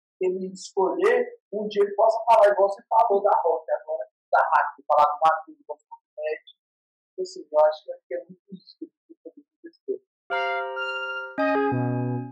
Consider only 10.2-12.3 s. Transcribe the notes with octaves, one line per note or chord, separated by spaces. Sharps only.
G4 C5 F5 A#5
F6
C#4 D#5 G#5
G#4
B2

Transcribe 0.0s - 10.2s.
ele escolher, um dia ele possa falar, igual você falou da rota, agora da hack, falar do Matheus, do Net, tipo assim, eu acho que é muito isso que ele